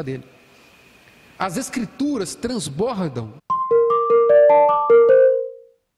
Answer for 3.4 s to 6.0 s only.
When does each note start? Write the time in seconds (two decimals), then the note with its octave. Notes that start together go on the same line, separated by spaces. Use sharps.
3.50 C6
3.71 A#4
3.90 D6
4.10 A#4
4.29 D5
4.49 A5
4.69 D6
4.90 A#4
5.09 C5